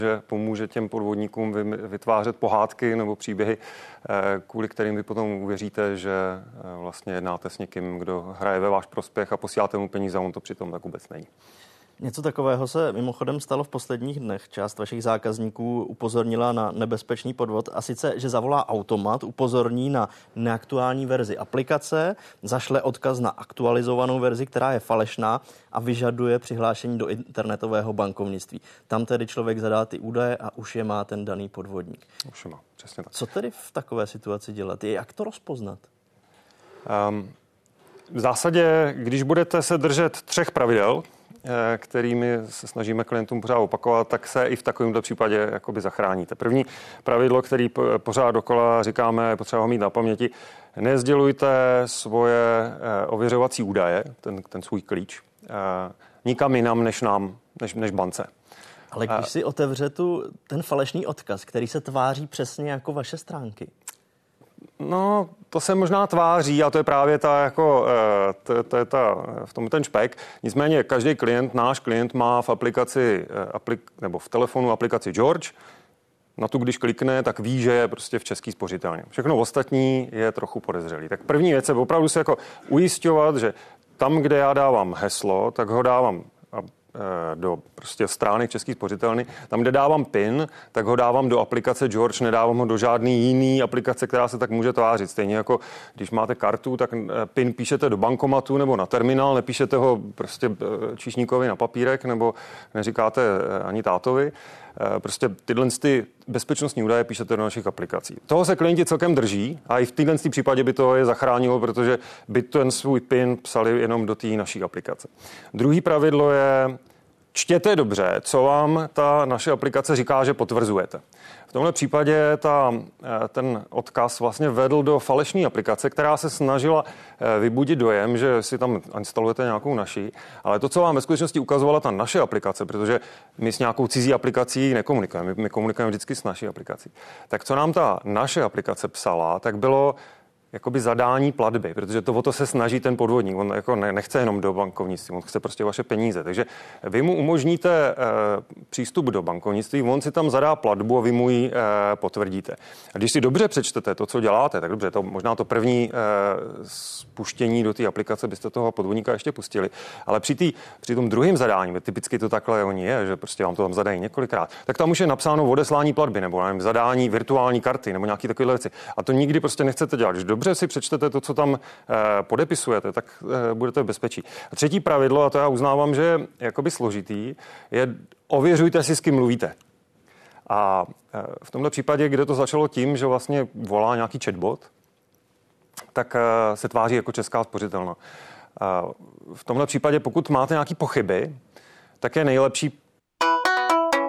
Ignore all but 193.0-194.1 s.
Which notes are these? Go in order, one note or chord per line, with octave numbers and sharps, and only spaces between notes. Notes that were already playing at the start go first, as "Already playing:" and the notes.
E3 B4
F#4
B3
E4
E3 C#4